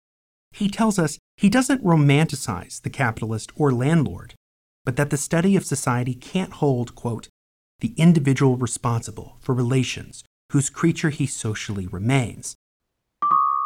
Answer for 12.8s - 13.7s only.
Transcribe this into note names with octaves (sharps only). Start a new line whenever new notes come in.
D6
C#6 D#6